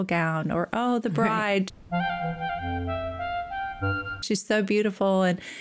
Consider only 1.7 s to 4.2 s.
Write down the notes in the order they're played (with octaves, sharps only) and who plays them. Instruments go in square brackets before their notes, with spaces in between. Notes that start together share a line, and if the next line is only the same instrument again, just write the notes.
[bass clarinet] F3 [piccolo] F5
[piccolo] G5
F5
[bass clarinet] E3
[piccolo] G5
F5
[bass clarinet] F2 [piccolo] G5
[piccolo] E5
F5
G5
[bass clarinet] G2 [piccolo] F6
[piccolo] F6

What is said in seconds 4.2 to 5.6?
she's so beautiful, and